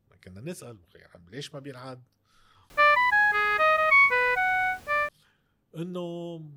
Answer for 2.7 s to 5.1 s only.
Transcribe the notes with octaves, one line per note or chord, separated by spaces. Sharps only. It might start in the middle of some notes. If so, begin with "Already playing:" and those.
D5
B5
G#5
G#4
D#5
D#5
C#6
B4
F#5
D5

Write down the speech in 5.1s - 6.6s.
إنه